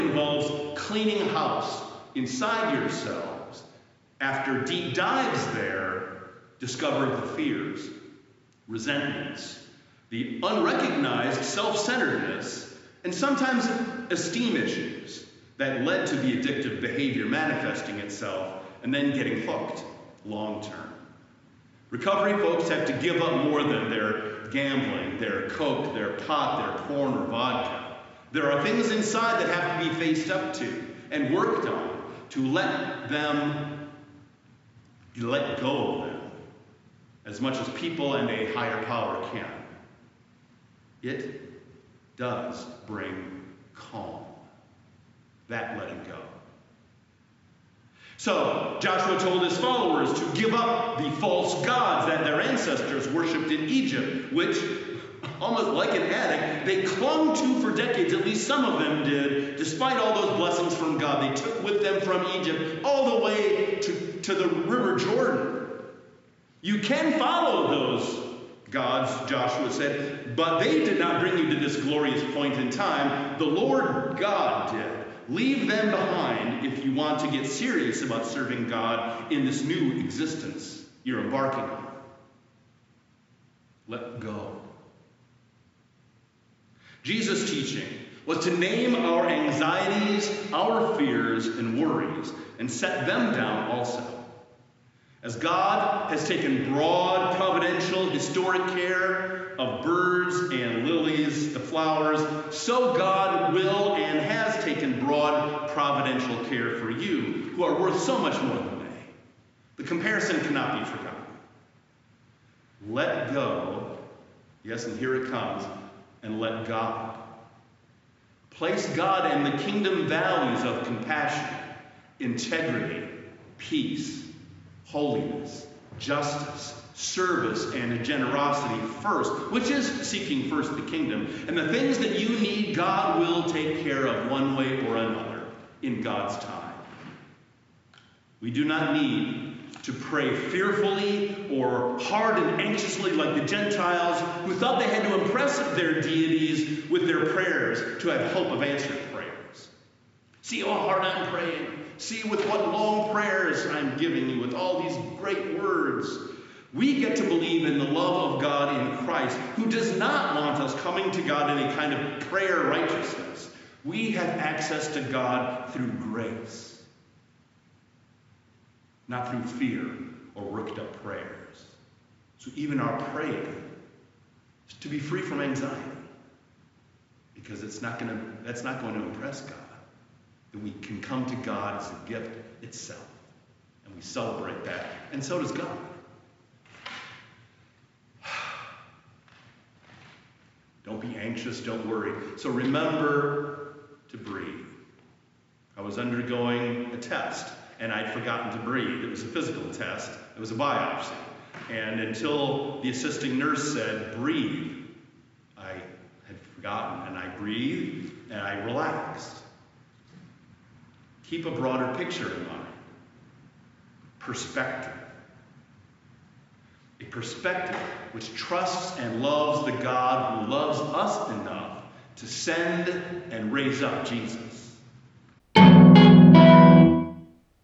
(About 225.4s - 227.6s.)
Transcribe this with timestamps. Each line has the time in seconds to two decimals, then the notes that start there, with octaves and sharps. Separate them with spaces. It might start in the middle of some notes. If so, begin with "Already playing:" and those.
225.56 E2 B2 F#3 A4
225.95 G#4
226.34 E4